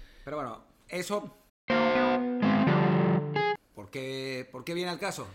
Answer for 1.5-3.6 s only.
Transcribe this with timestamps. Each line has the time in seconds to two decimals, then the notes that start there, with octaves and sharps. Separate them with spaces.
1.70 A#3 F#4 C5
1.95 B3
2.42 G#3 C4
2.67 D3 F3 G3
3.36 G#4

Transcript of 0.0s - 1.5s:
Pero bueno, eso